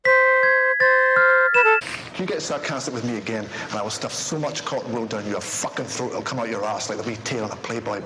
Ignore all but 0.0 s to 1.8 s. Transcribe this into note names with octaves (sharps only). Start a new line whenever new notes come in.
C5 B6
G#6
C5 A6
F6
B4 E7
A4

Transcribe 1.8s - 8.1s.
You get sarcastic with me again, and I will stuff so much cotton wool down your fucking throat it'll come out your ass like the wee tail on a Playboy